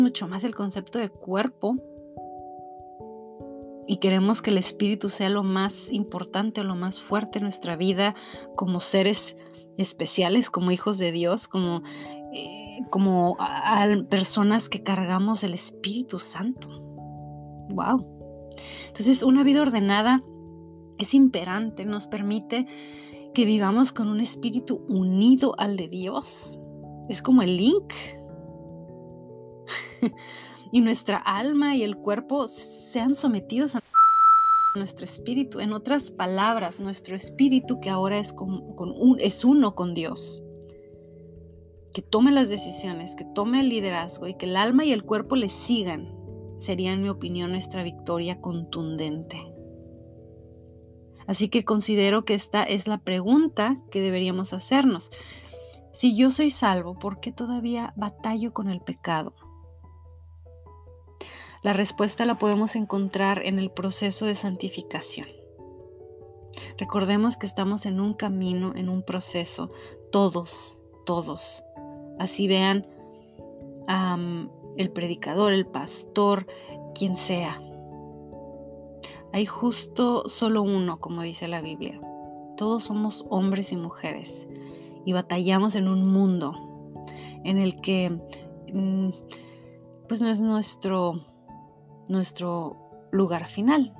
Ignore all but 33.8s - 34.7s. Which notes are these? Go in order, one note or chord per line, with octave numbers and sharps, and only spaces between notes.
E6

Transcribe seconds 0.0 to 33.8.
mucho más el concepto de cuerpo y queremos que el espíritu sea lo más importante, lo más fuerte en nuestra vida como seres especiales como hijos de Dios, como, eh, como personas que cargamos el Espíritu Santo. ¡Wow! Entonces, una vida ordenada es imperante, nos permite que vivamos con un espíritu unido al de Dios. Es como el link. y nuestra alma y el cuerpo sean sometidos a